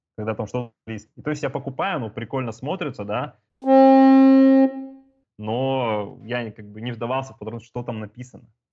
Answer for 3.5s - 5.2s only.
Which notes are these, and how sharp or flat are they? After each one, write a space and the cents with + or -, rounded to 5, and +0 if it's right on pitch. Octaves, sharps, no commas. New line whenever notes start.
C4 +40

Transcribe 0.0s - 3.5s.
когда там что-то близко. И то есть я покупаю, ну, прикольно смотрится, да,